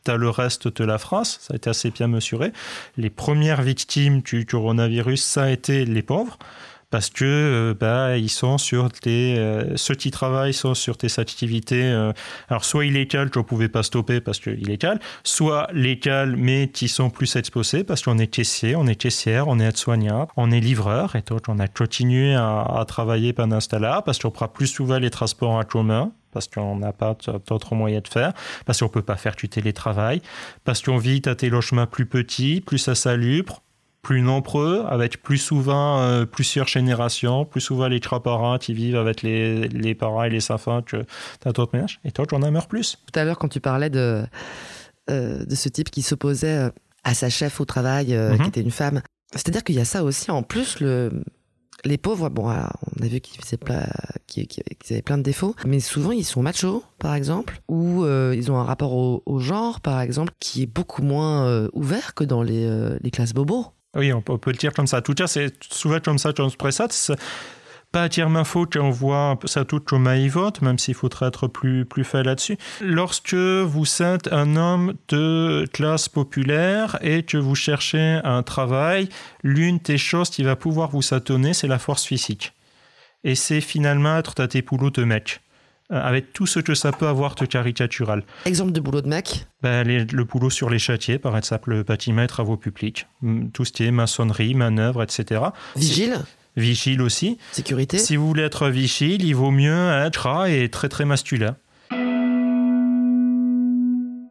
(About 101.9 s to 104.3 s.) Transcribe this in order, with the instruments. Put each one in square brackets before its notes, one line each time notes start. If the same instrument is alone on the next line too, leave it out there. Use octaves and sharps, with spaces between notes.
[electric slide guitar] B3 B4 E5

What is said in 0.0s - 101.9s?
le reste de la France. Ça a été assez bien mesuré. Les premières victimes du coronavirus, ça a été les pauvres parce que euh, bah, ils sont sur tes euh, ceux qui travaillent sont sur tes activités euh, alors soit illégales tu ne pouvais pas stopper parce que illégal soit légales mais qui sont plus exposés parce qu'on est caissier on est caissière on est aide-soignant on est livreur et donc on a continué à, travailler pendant ce parce qu'on prend plus souvent les transports en commun parce qu'on n'a pas d'autres moyens de faire, parce qu'on peut pas faire du télétravail, parce qu'on vit à tes logements plus petits, plus insalubres, plus nombreux, avec plus souvent euh, plusieurs générations, plus souvent les trois parents qui vivent avec les, les parents et les enfants que dans d'autres ménages. Et toi, tu en as meurs plus. Tout à l'heure, quand tu parlais de, euh, de ce type qui s'opposait euh, à sa chef au travail, mhm. qui était une femme, c'est-à-dire qu'il y a ça aussi. En plus, le, les pauvres, bon, on a vu qu'ils avaient plein de défauts, mais souvent ils sont machos, par exemple, ou ils ont un rapport au, genre, par exemple, qui est beaucoup moins ouvert que dans les, les classes bobos. Oui, on peut, le dire comme ça. Tout cas, c'est souvent comme ça qu'on se présente. Pas entièrement faux qu'on voit ça tout comme vote, même s'il faudrait être plus, plus fait là-dessus. Lorsque vous êtes un homme de classe populaire et que vous cherchez un travail, l'une des choses qui va pouvoir vous s'atonner, c'est la force physique. Et c'est finalement être à tes poulots de mec. Euh, avec tout ce que ça peut avoir de caricatural. Exemple de boulot de mec ben, Le boulot sur les châtiers, par exemple, le bâtiment et travaux publics, tout ce qui est maçonnerie, manœuvre, etc. Vigile Vigile aussi. Sécurité Si vous voulez être vigile, il vaut mieux être et très très masculin.